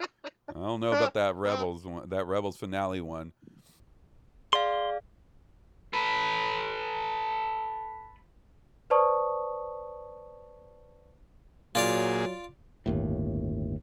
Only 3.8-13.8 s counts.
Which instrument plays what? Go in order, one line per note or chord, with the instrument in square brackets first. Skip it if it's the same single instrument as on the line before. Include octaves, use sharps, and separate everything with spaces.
[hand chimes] G#4 D5 F5 [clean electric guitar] C6
[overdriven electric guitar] A4 B4
[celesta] B4 C5 D5 A5 C#6 D#6
[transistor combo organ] A#2 G#4 [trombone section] F#3 [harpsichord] F4 D5 F5
[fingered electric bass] G1 D#2 A2